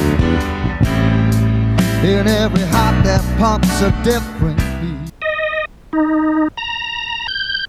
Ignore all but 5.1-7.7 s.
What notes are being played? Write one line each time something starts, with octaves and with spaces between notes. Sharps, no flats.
D#5
D#4
A#5
G6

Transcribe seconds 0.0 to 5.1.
In every heart that pumps a different.